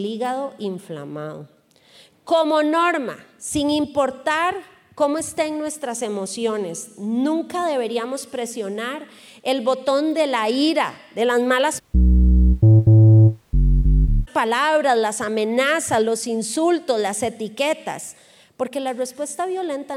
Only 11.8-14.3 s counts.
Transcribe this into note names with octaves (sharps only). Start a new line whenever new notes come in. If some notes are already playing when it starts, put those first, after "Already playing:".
B1
A2
A2
F#1
G1
D1